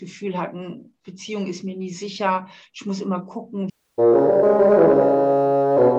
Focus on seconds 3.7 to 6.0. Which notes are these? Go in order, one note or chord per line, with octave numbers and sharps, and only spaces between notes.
A#2
C#3
G3
G#3
G3
G#3
E3
C#3
B2